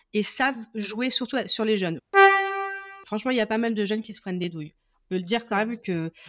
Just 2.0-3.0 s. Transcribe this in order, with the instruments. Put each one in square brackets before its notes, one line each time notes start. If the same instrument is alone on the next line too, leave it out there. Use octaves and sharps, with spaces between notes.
[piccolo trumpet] G4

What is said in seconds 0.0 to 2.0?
et savent jouer surtout sur les jeunes.